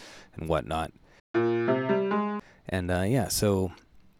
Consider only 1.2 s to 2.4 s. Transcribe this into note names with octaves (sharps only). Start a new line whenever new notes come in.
A#2
C3
G3
G#3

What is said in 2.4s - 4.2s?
And uh, yeah, so